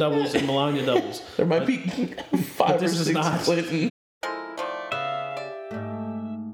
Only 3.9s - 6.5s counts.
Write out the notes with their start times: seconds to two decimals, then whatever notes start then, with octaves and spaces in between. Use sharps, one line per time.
4.23 F3 G#3 E4 A4 A#4
4.57 D#3 F3 A3 D5
4.92 C#3 B3 E5 F5
5.37 G4 D5
5.71 G#2 A3